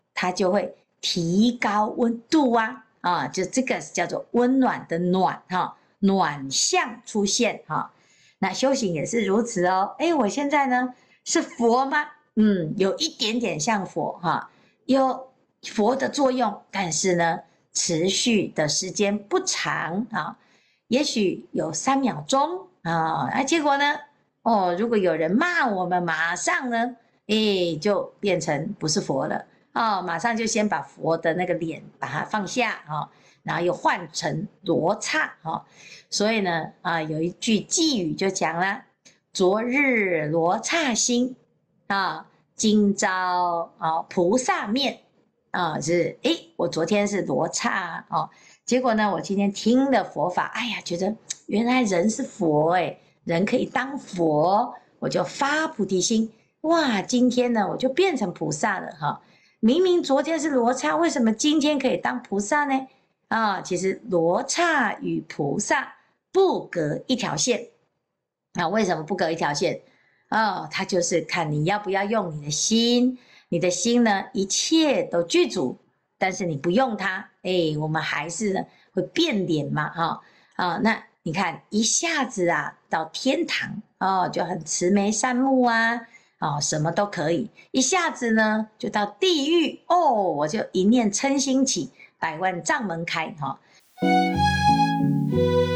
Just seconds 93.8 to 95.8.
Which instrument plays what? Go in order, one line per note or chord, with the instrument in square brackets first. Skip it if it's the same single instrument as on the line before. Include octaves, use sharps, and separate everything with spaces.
[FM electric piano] F#3 C#4 E4 B4 E5 [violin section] F#5
[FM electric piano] E2 C#3 F#3 [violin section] G#5
[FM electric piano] E3 A3 C#4
D3 F#3 A3 C#4
[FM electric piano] F#2 E3 B3 F#4 [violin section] B4